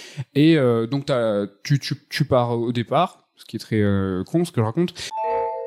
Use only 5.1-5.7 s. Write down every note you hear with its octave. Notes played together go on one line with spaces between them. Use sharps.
A5
E5
A#4
C5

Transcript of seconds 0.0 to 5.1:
Et, euh, donc, tu, tu, tu pars au départ. Ce qui est très euh, con, ce que je raconte.